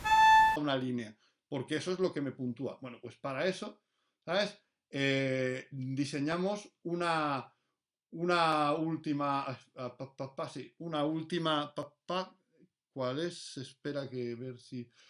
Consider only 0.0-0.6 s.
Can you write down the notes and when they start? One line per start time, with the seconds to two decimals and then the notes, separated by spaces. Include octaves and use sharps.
0.05 A5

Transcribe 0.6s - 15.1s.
una línea, porque eso es lo que me puntúa. Bueno, pues para eso, ¿sabes? Eh, diseñamos una, una última, ah, una última, ¿Cuál es? Espera que ver si...